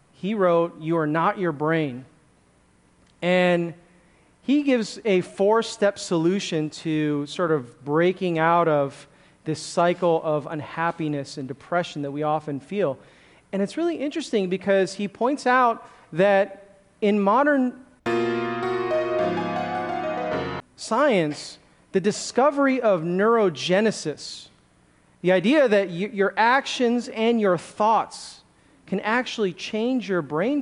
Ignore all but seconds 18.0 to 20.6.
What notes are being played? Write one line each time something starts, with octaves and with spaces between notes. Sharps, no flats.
B2 A#3 F4
F#4
D#5
G#2 F3 B3 F5
G#5
F#5
F#5
F5
D#5
B4
F2 C#3 F#3 A#4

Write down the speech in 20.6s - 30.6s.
science, the discovery of neurogenesis, the idea that your actions and your thoughts can actually change your brain